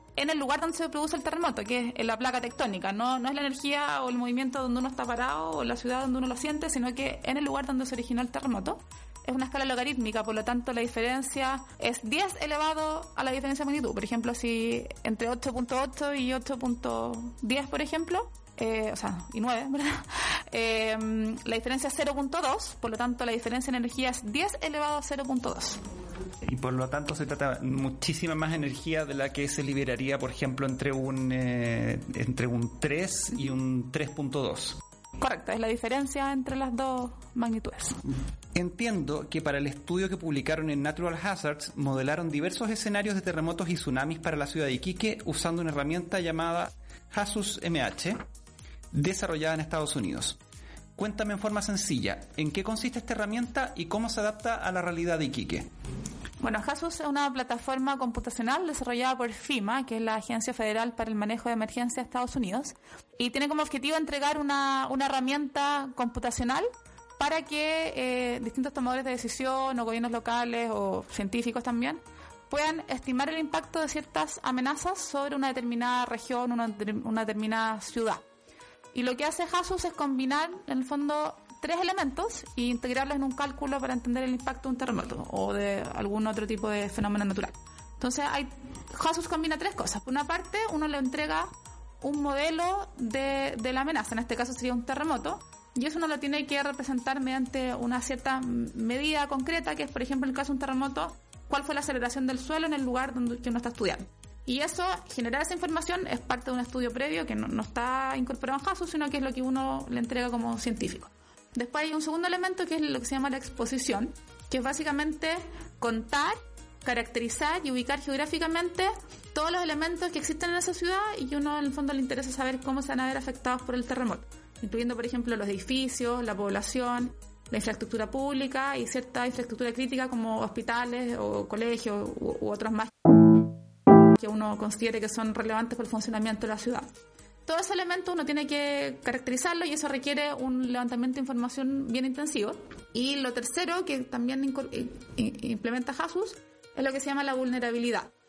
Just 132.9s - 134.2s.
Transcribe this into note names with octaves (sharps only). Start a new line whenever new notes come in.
A2 E3
A2 E3 G4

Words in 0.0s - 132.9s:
en el lugar donde se produce el terremoto, que es en la placa tectónica. No, no es la energía o el movimiento donde uno está parado o la ciudad donde uno lo siente, sino que en el lugar donde se originó el terremoto. Es una escala logarítmica, por lo tanto la diferencia es 10 elevado a la diferencia de magnitud. Por ejemplo, si entre 8.8 y 8.10, por ejemplo, eh, o sea, y 9, ¿verdad? Eh, la diferencia es 0.2, por lo tanto la diferencia en energía es 10 elevado a 0.2 y por lo tanto se trata muchísima más energía de la que se liberaría, por ejemplo, entre un, eh, entre un 3 y un 3.2. Correcto, es la diferencia entre las dos magnitudes. Entiendo que para el estudio que publicaron en Natural Hazards modelaron diversos escenarios de terremotos y tsunamis para la ciudad de Iquique usando una herramienta llamada HASUS MH, desarrollada en Estados Unidos. Cuéntame en forma sencilla, ¿en qué consiste esta herramienta y cómo se adapta a la realidad de Iquique? Bueno, JASUS es una plataforma computacional desarrollada por FIMA, que es la Agencia Federal para el Manejo de Emergencia de Estados Unidos, y tiene como objetivo entregar una, herramienta computacional para que eh, distintos tomadores de decisión o gobiernos locales o científicos también puedan estimar el impacto de ciertas amenazas sobre una determinada región, una, una determinada ciudad. Y lo que hace JASUS es combinar, en el fondo, tres elementos e integrarlos en un cálculo para entender el impacto de un terremoto o de algún otro tipo de fenómeno natural. Entonces, hay, Hasus combina tres cosas. Por una parte, uno le entrega un modelo de, de la amenaza, en este caso sería un terremoto, y eso uno lo tiene que representar mediante una cierta medida concreta, que es, por ejemplo, en el caso de un terremoto, cuál fue la aceleración del suelo en el lugar donde uno está estudiando. Y eso, generar esa información es parte de un estudio previo que no, está incorporado en JASU, sino que es lo que uno le entrega como científico. Después hay un segundo elemento que es lo que se llama la exposición, que es básicamente contar, caracterizar y ubicar geográficamente todos los elementos que existen en esa ciudad y uno en el fondo le interesa saber cómo se van a ver afectados por el terremoto, incluyendo por ejemplo los edificios, la población, la infraestructura pública y cierta infraestructura crítica como hospitales o colegios u, u otros más